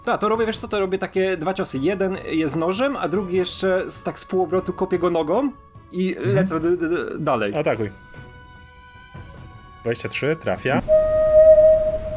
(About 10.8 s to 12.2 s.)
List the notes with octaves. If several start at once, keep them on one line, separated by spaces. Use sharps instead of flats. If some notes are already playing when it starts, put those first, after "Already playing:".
D#5